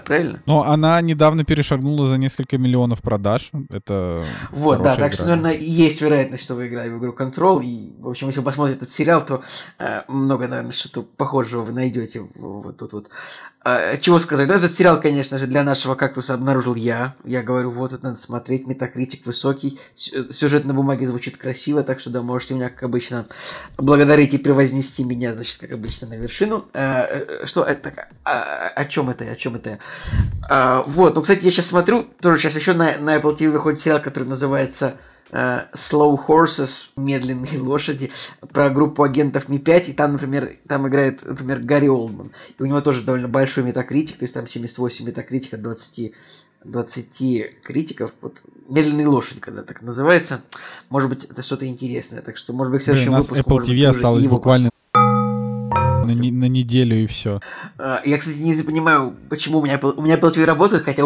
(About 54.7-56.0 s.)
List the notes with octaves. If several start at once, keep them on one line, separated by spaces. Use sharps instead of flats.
B2 G#3
F#2 C3